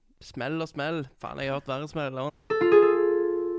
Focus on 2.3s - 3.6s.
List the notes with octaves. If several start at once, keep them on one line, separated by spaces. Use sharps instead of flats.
A4
F4
G#4
A4